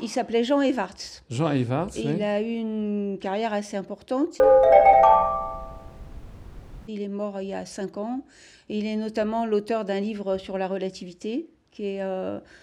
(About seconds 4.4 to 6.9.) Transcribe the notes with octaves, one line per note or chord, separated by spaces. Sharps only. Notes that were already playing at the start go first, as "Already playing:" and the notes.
Already playing: D4 A4 C5
E5
D5 G5
G5
E5
A5 D6